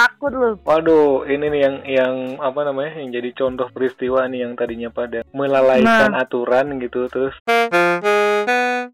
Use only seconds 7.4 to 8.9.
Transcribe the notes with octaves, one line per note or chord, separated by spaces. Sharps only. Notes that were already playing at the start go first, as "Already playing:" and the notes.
A#3
F3
G#3
B3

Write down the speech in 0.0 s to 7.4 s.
takut lu Waduh, ini nih yang yang apa namanya yang jadi contoh peristiwa nih yang tadinya pada melalaikan Nah. aturan gitu, terus